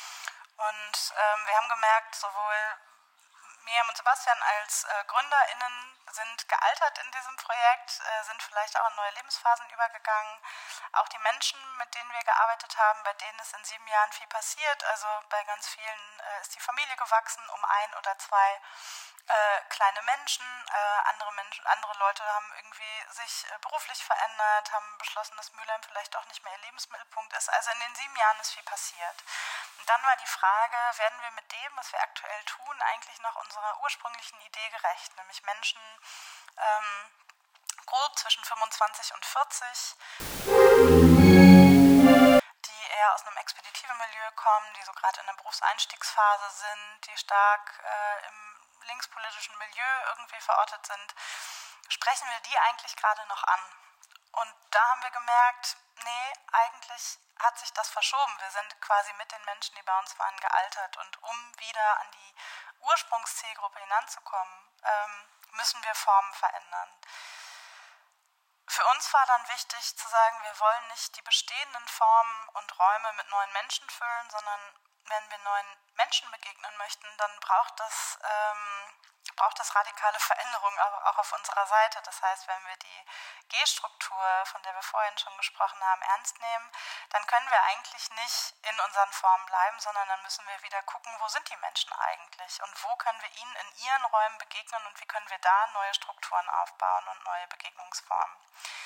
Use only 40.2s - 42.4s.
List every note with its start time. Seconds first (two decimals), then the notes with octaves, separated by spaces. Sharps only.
40.44 G4 G#4 A#4 C5
40.74 E2 C4
41.12 F#2 F#3 G#5 C#7
41.54 C#3
41.95 C4 D5 F5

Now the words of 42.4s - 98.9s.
die eher aus einem expeditiven Milieu kommen, die so gerade in der Berufseinstiegsphase sind, die stark äh, im linkspolitischen Milieu irgendwie verortet sind, sprechen wir die eigentlich gerade noch an? Und da haben wir gemerkt, nee, eigentlich hat sich das verschoben. Wir sind quasi mit den Menschen, die bei uns waren, gealtert. Und um wieder an die Ursprungszielgruppe hinanzukommen, ähm, müssen wir Formen verändern. Für uns war dann wichtig zu sagen, wir wollen nicht die bestehenden Formen und Räume mit neuen Menschen füllen, sondern wenn wir neuen Menschen begegnen möchten, dann braucht das ähm, braucht es radikale Veränderungen auch auf unserer Seite. Das heißt, wenn wir die G-Struktur, von der wir vorhin schon gesprochen haben, ernst nehmen, dann können wir eigentlich nicht in unseren Formen bleiben, sondern dann müssen wir wieder gucken, wo sind die Menschen eigentlich und wo können wir ihnen in ihren Räumen begegnen und wie können wir da neue Strukturen aufbauen und neue Begegnungsformen.